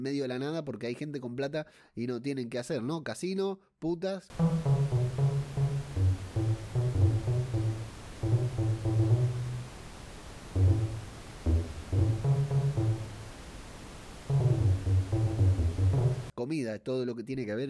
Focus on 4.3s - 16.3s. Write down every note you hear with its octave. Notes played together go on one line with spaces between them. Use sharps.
E3
C#3
B2
C#3
C#3
F#2
A2
B2
F#2
A2
B2
A2
A2
B2
A2
A2
A2
B2
F#2
A2
E2
F#2
A2
C#3
C#3
A2
C#3
B2
A2
F#2
F#2
A2
A2
F#2
E2
F#2
C#3
B2